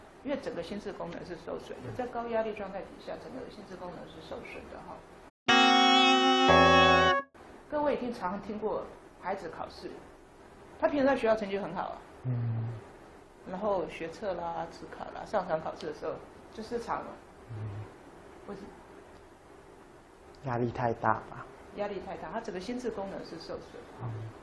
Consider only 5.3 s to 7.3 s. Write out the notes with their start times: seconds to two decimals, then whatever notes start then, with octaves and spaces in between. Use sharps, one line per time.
5.49 A#3 C4 F#4
6.49 E2 C#5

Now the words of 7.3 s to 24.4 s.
各位一定常听过孩子考试，他平时在学校成绩很好啊，嗯然后学测啦、职考啦、上场考试的时候就失常了，为什么？压力太大吧？压力太大，他整个心智功能是受损的。